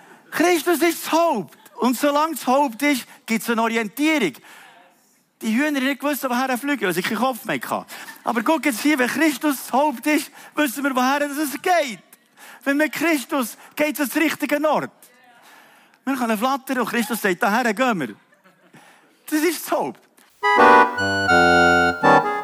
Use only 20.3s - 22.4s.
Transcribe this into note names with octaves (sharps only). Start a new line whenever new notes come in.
G#4 B5
A#3 B3 D4 F#4 G4 B4
G2 F#6
F2 F#5 F6
D#3 G3 B3 C#4 A5
G#4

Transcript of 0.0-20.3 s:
Christus ist das Haupt. Und solange das Haupt ist, gibt es eine Orientierung. Die Hühner nicht gewusst, woher fliegen, weil sie keinen Kopf mehr hatten. Aber guck jetzt hier, wenn Christus das Haupt ist, wissen wir, woher es geht. Wenn mit Christus geht es an den richtigen Ort. Wir können flattern und Christus sagt, daher gehen wir. Das ist das Haupt.